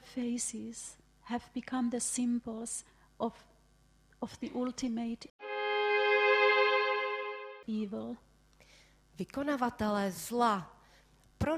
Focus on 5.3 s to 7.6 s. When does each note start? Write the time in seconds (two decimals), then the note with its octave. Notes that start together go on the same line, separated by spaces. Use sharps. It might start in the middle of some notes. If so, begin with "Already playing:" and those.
5.46 G#4 C5